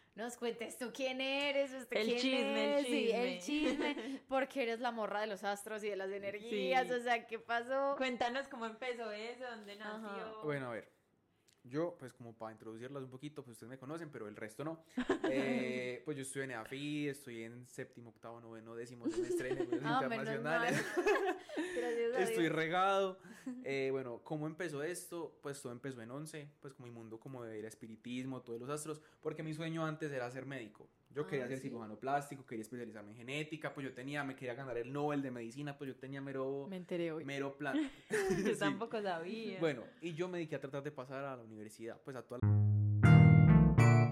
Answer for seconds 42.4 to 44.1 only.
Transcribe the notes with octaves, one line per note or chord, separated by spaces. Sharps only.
G#2
E2 G2 A#2 D#3 F5
B1 D#3 F3 A3
A#2 D3 F#4 E5 C#7 D7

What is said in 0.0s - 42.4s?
nos cuentes tú quién eres, usted el quién chisme, es, el chisme, el chisme, porque eres la morra de los astros y de las energías, o sea, ¿qué pasó? Cuéntanos cómo empezó eso, dónde nació. Bueno, a ver, yo, pues como para introducirlas un poquito, pues ustedes me conocen, pero el resto no. Eh, pues yo estoy en EAFI, estoy en séptimo, octavo, noveno, décimo semestre negocios ah, internacionales. estoy regado. Eh, bueno, ¿cómo empezó esto? Pues todo empezó en once, pues como mi mundo como de espiritismo, todos los astros, porque mi sueño antes era ser médico. Yo quería ah, ser cirujano plástico, quería especializarme en genética, pues yo tenía, me quería ganar el Nobel de medicina, pues yo tenía mero... Me enteré hoy. Mero plan. yo tampoco sabía. Bueno, y yo me dediqué a tratar de pasar a la universidad, pues a todas